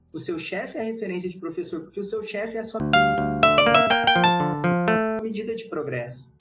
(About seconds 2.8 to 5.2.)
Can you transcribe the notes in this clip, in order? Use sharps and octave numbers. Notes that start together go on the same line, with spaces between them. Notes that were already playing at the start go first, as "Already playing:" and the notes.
Already playing: D2
G3 F5
D2
D3 E5
D5
A#3
E5
A#3 G5
G5
F3
A5
D3
F3
A3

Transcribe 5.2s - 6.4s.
medida de progresso.